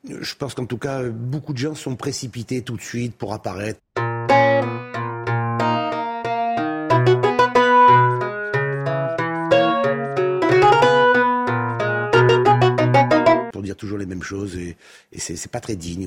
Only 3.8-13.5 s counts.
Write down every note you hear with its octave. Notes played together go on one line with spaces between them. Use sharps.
A#2
A#2 C#4
B3
A#2
A#2
A#3 D#4
A#3
A#3
D#3
B2 E4
F#4
B3 G#4
B4
B3 B4
B2
G#3
C#3
E3
E3
A#3 C#5
C#3
F#3
E4
C#3 F#4
G#4
A#4
B3 B4
B3
A#2
G#3
B2 A#4
A#4
B2 G#4
F#4
B2 D#4
C#4
A#3 D#4
E4